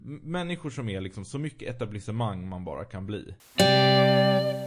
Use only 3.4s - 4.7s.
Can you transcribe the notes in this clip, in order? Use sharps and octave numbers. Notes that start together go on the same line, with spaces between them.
C3 G3 D5